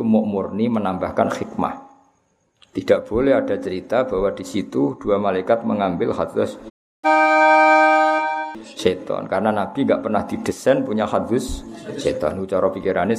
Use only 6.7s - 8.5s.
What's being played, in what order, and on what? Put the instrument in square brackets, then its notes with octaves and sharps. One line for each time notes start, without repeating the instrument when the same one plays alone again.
[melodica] D#4 G5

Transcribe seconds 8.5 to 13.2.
seton karena Nabi nggak pernah didesain punya hadus seton. Cara pikirannya